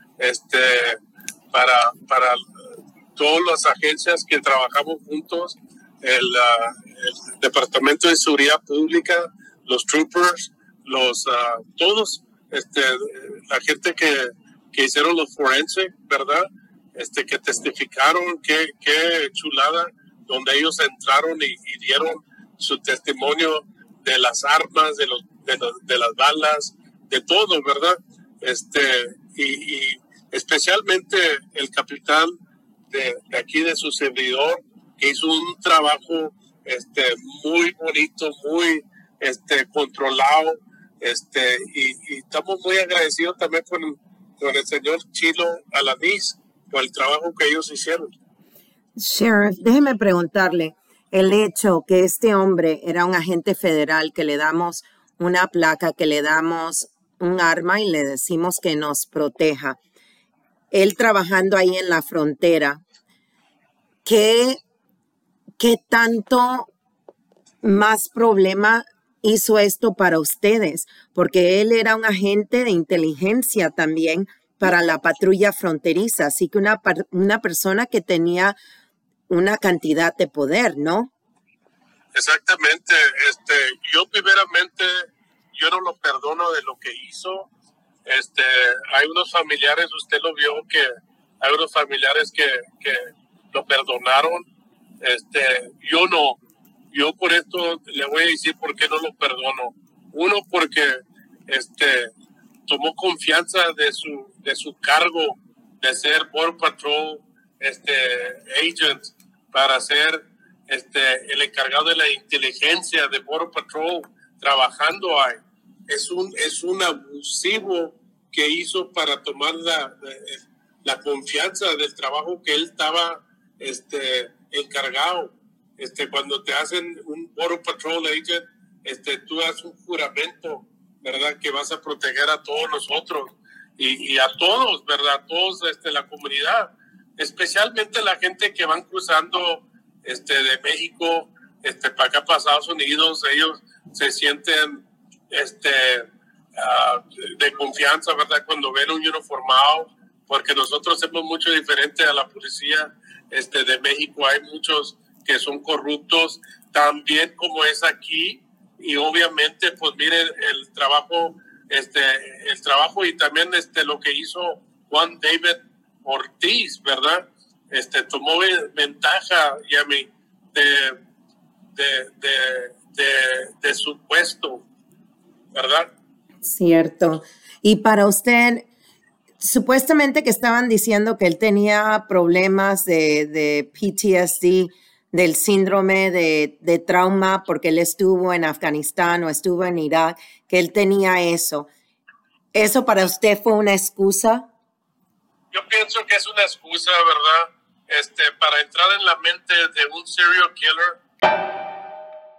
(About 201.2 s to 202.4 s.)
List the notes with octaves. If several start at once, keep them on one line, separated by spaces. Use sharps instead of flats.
D#5 F#5 G5 A5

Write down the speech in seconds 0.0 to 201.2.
este, para, para todas las agencias que trabajamos juntos, el, el Departamento de Seguridad Pública, los troopers, los, uh, todos, este, la gente que, que hicieron los forenses, ¿verdad? Este, que testificaron, qué, qué chulada, donde ellos entraron y, dieron su testimonio de las armas, de, los, de, de las balas, de todo, ¿verdad? Este, y, y especialmente el capitán de, aquí de su servidor, que hizo un trabajo este, muy bonito, muy este, controlado, este, y, estamos muy agradecidos también con, con el señor Chilo Alanís por el trabajo que ellos hicieron. Sheriff, déjeme preguntarle, el hecho que este hombre era un agente federal, que le damos una placa, que le damos un arma y le decimos que nos proteja, él trabajando ahí en la frontera, ¿qué, qué tanto más problema hizo esto para ustedes? Porque él era un agente de inteligencia también para la patrulla fronteriza, así que una, una persona que tenía una cantidad de poder, ¿no? Exactamente. Este, yo primeramente, yo no lo perdono de lo que hizo, este, hay unos familiares, usted lo vio, que hay unos familiares que, que lo perdonaron. Este, yo no. Yo por esto le voy a decir por qué no lo perdono. Uno, porque este, tomó confianza de su, de su cargo de ser Border Patrol este, agent para ser este, el encargado de la inteligencia de Border Patrol trabajando ahí es un, es un abusivo que hizo para tomar la, la confianza del trabajo que él estaba este, encargado. Este, cuando te hacen un Border Patrol Agent, este, tú haces un juramento, ¿verdad? Que vas a proteger a todos nosotros y, y a todos, ¿verdad? Todos, este, la comunidad, especialmente la gente que van cruzando este, de México este, para acá, para Estados Unidos, ellos se sienten este, ah, de confianza, ¿verdad? Cuando ven un uniformado porque nosotros somos mucho diferente a la policía este, de México. Hay muchos que son corruptos, también como es aquí, y obviamente, pues miren el trabajo, este, el trabajo y también este, lo que hizo Juan David Ortiz, ¿verdad? Este, tomó ventaja, ya de, de, de, de su puesto, ¿verdad? Cierto. Y para usted, supuestamente que estaban diciendo que él tenía problemas de, de PTSD, del síndrome de, de, trauma, porque él estuvo en Afganistán o estuvo en Irak, que él tenía eso. ¿Eso para usted fue una excusa? Yo pienso que es una excusa, ¿verdad? Este, para entrar en la mente de un serial killer